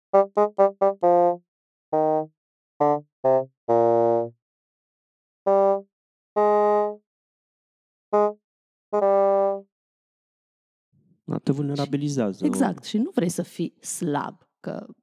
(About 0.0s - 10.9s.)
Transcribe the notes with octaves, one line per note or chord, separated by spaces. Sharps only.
G3
G#3
G3
G3
F3
D#3
D3
C3
A#2
G3
G#3
G#3
G#3
G3